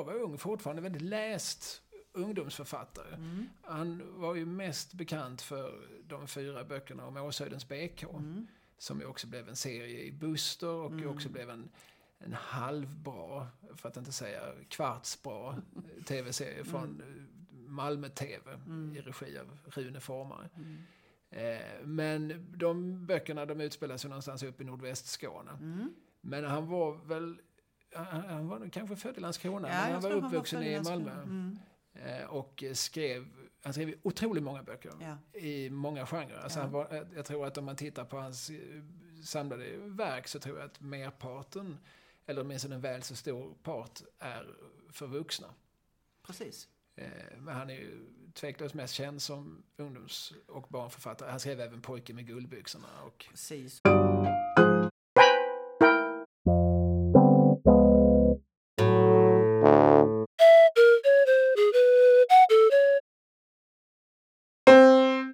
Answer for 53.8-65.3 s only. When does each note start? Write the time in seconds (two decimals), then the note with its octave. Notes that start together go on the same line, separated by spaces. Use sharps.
53.85 G1 F#3 G3 D5 D#6 D7
54.26 F5
54.57 G#2 F3 G#4 C5 D#6 F#6
55.17 B4 C5 G5 G#5 A#5 B5
55.81 E4 A#4 G5
56.46 F2
57.15 D3 G3 B3 C4
57.65 C#2 F3 G#3 B3
58.78 A2 F#3
59.62 D2
60.39 E5
60.76 A#4
61.04 C#5
61.26 C5
61.56 G#4
61.73 B4
62.30 F#5
62.50 A4
62.71 C#5
64.67 C4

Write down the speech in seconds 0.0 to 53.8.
var ung, fortfarande väldigt läst ungdomsförfattare. Mm. Han var ju mest bekant för de fyra böckerna om Åshöjdens BK. Mm. Som ju också blev en serie i Buster och Mm. också blev en, en halvbra, för att inte säga kvartsbra, tv-serie från eh, Malmö-TV Mm. i regi av Rune Formare. Mm. Eh, Men de böckerna de utspelar sig någonstans uppe i nordvästskåne. Mm. Men han var väl, han han var kanske född i Landskrona, Ja, men han var tror han uppvuxen född i. Malmö. Mm. Eh, Och skrev, han skrev otroligt många böcker Ja. i många genrer. Alltså Ja. han var, eh, jag tror att om man tittar på hans eh, samlade verk så tror jag att merparten, eller åtminstone en väl så stor part, är för vuxna. Precis. Eh, Men han är ju tveklöst mest känd som ungdoms och barnförfattare. Han skrev även Pojken med guldbyxorna. Och, Precis.